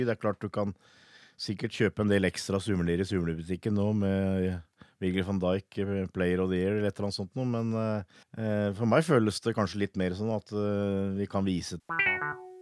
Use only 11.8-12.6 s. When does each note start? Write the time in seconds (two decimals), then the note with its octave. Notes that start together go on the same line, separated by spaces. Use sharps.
11.89 E3
11.99 G4
12.06 G2 F#4
12.21 D3